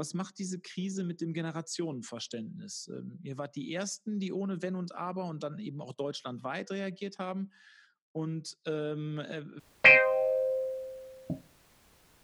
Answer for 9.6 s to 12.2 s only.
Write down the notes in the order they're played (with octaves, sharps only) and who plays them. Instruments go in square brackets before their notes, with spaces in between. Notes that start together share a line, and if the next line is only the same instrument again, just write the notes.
[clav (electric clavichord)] C5 D#5 G5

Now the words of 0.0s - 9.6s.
was macht diese Krise mit dem Generationenverständnis? Ähm, ihr wart die Ersten, die ohne Wenn und Aber und dann eben auch deutschlandweit reagiert haben. Und ähm, äh,